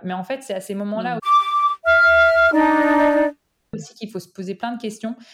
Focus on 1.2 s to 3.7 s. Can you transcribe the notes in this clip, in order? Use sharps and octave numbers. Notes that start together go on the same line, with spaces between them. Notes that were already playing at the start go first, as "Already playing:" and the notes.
D6
E5 F6
D4 D#4 D5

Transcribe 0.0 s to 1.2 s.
Mais en fait, c'est à ces moments-là mm.